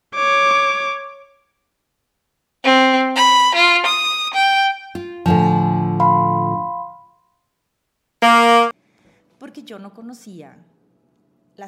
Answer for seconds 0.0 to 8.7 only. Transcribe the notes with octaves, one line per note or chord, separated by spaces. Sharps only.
C#5 D6
C4
B5
F4
D#6
G5
F4
A2 D3 F3 G#5
F5 B5 C6
A#3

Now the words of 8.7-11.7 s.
porque yo no conocía la